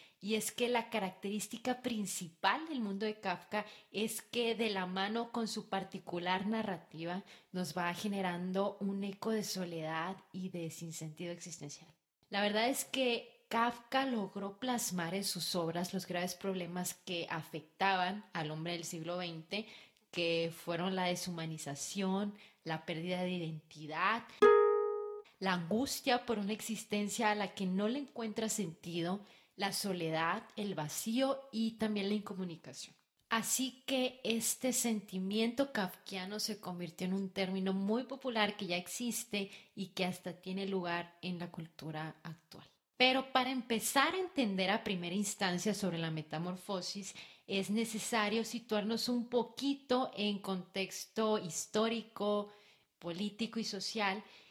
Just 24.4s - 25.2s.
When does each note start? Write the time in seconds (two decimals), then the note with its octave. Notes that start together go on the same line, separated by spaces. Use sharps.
24.42 G#4 A#4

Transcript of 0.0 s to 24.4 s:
Y es que la característica principal del mundo de Kafka es que de la mano con su particular narrativa nos va generando un eco de soledad y de sinsentido existencial. La verdad es que Kafka logró plasmar en sus obras los graves problemas que afectaban al hombre del siglo XX, que fueron la deshumanización, la pérdida de identidad,